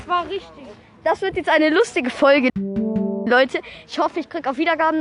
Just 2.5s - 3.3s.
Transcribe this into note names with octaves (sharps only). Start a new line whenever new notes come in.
G3
A3
G3